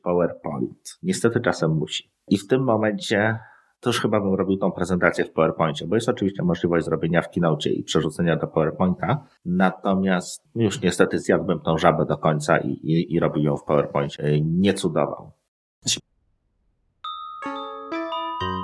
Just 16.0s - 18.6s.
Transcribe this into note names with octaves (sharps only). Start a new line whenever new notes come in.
D#6 E6
C#4 A4 C#5
D#6
E4 D6 A6
B5 D#6
F#2 A#5 C6 G6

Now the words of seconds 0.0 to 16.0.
PowerPoint? Niestety czasem musi. I w tym momencie to już chyba bym robił tą prezentację w PowerPoincie, bo jest oczywiście możliwość zrobienia w Keynote i przerzucenia do PowerPointa, natomiast już niestety zjadłbym tą żabę do końca i, i, i robił ją w PowerPoincie. Nie cudował. Znaczy,